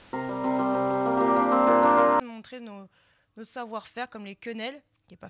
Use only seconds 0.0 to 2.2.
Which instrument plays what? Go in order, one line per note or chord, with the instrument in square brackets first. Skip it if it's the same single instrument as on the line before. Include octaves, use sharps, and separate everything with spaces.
[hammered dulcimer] C3 A#4
G3
C3
G3 C5
C3
C3
A#3 A#4
A#2 G4
G4
A#3 D4
A#2 C4
A#2 D4
A#3 D4
A#3 F4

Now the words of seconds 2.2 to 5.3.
de montrer nos, notre savoir-faire comme les quenelles qui est pas